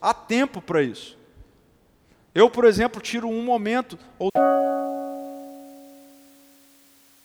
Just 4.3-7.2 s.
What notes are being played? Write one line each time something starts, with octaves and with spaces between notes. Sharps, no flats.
C#4 C#5 D#5 F#5